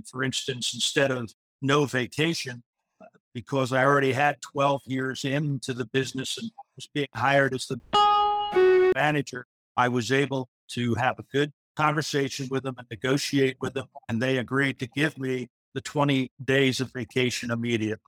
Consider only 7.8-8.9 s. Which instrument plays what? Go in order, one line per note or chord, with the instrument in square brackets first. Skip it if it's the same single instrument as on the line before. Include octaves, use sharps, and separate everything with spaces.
[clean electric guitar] G#4
[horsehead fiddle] F#4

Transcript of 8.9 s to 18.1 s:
manager, I was able to have a good conversation with them and negotiate with them. And they agreed to give me the 20 days of vacation immediately.